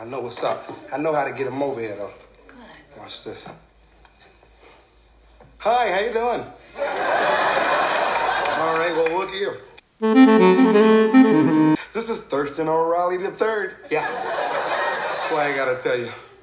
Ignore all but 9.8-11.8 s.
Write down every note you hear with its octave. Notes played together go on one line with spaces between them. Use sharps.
A3
C4
A3
F#3
C4
A3
G#3
A3
C4
A3
D#3
C3
E3
D#3